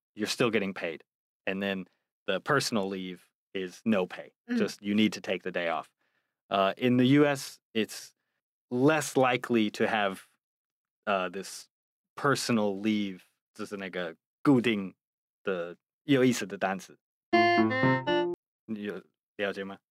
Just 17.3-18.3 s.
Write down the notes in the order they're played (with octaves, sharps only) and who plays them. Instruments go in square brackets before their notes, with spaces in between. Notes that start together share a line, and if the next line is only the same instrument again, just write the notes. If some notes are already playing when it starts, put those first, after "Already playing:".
[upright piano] A2 [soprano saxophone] F4
[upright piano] A2
[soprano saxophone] C4
[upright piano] C3
[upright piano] F3 [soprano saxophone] D4